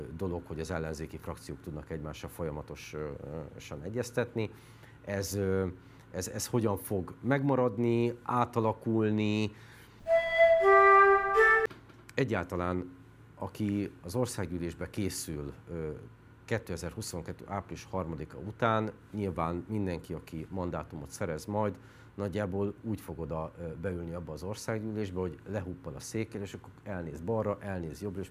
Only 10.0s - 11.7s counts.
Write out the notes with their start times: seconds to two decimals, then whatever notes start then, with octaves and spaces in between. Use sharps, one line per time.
10.07 E5
10.61 G4
11.35 A4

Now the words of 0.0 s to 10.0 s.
dolog, hogy az ellenzéki frakciók tudnak egymással folyamatosan egyeztetni. Ez, ez, ez hogyan fog megmaradni, átalakulni,